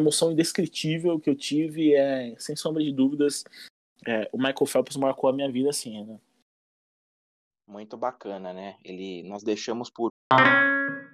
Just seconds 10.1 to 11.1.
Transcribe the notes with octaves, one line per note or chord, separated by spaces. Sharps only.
C3
C4
C#4